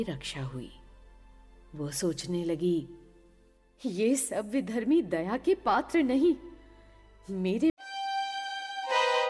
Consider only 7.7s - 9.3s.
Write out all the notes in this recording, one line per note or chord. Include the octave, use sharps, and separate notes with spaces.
G5
B4 C5 D#5 G5 A#5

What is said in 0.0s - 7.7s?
रक्षा हुई। वो सोचने लगी, ये सब विधर्मी दया के पात्र नहीं। मेरे